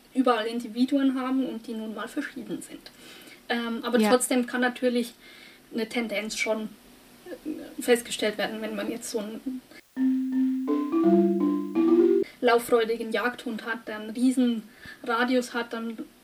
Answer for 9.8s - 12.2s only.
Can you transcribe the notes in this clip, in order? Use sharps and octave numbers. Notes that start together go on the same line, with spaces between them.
C4
C4
D4 A4
E4
G3 F4
D4
B3 E4
F4
G4